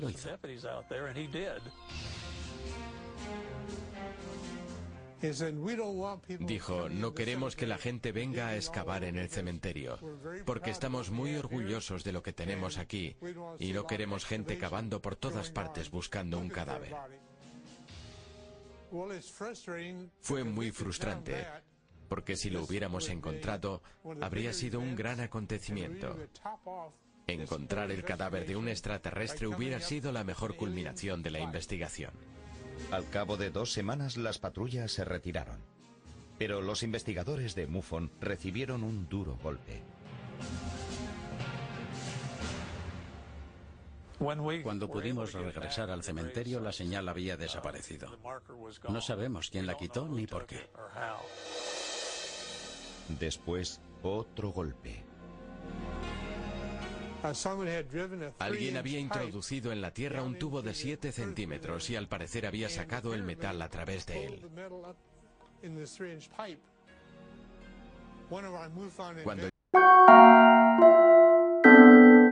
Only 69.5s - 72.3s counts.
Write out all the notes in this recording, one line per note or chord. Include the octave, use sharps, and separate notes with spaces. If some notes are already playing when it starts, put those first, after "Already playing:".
F#4 F#5 C#6 G6
A#3 E5 F5 G5 A#5 F6
F4 E5
B3 C4 D4 A4 G6 B6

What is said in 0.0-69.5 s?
lo hizo. Dijo, no queremos que la gente venga a excavar en el cementerio, porque estamos muy orgullosos de lo que tenemos aquí y no queremos gente cavando por todas partes buscando un cadáver. Fue muy frustrante, porque si lo hubiéramos encontrado, habría sido un gran acontecimiento. Encontrar el cadáver de un extraterrestre hubiera sido la mejor culminación de la investigación. Al cabo de dos semanas las patrullas se retiraron. Pero los investigadores de MUFON recibieron un duro golpe. Cuando pudimos regresar al cementerio, la señal había desaparecido. No sabemos quién la quitó ni por qué. Después, otro golpe. Alguien había introducido en la tierra un tubo de 7 centímetros y al parecer había sacado el metal a través de él. Cuando